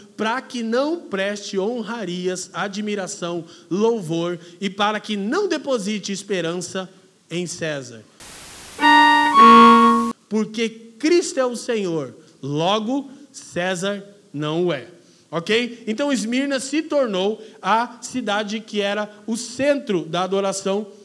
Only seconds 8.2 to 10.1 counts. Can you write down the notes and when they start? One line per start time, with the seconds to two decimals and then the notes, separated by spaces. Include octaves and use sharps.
8.79 D4 A#5
9.34 A#3 C#6